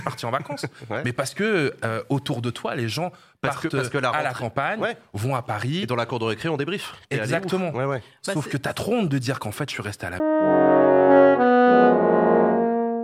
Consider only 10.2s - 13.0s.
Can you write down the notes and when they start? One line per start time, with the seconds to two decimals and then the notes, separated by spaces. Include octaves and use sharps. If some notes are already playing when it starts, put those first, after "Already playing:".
Already playing: D#4
10.42 F#2 C#3 F#3
11.05 C#4
11.36 B3
11.67 F#2 F3 G#3
11.99 A#3